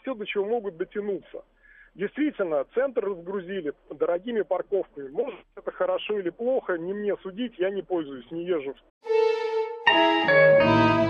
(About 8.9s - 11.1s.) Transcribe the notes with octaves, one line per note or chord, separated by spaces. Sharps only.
A4 A#4
E4 G#4 A#5
D#3 C#5
A1 D#2 D#4 E4